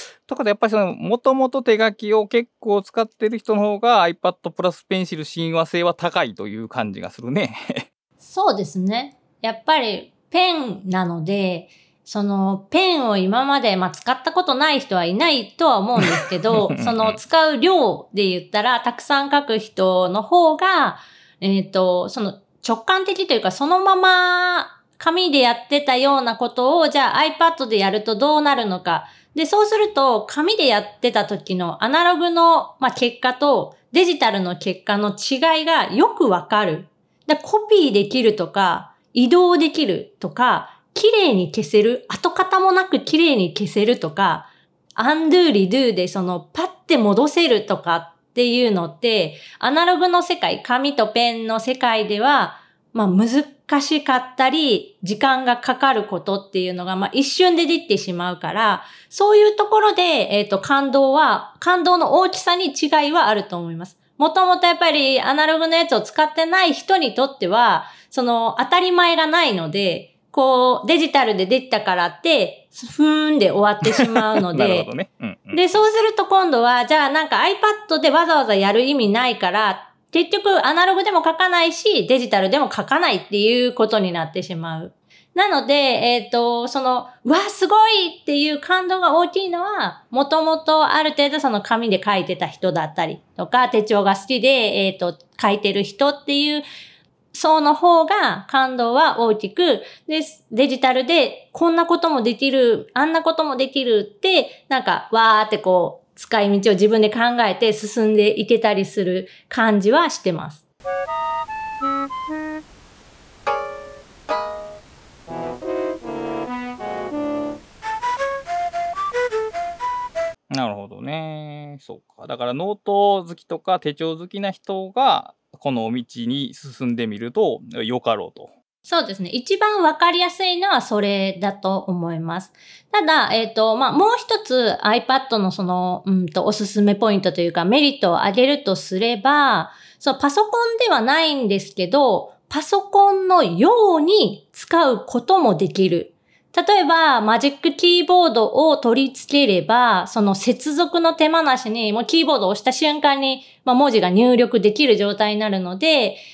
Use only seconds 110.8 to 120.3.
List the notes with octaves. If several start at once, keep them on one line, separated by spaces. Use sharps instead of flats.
C#5 F#5 D6
E5 A#5 D#6
A5
C#4 E6
C6
D#4
G#4 A#4 C#5 D5
G#3 A#3 D#5 B5
F2 B2 E3
D#4 E4 F#4 C5
D2 D3 A#3 E4
B3
F2 A#2 G#3 F#4
D2 A2 D4
A5
B5
C#5
F5
F5
D6
B4
A4
F5
B5
E5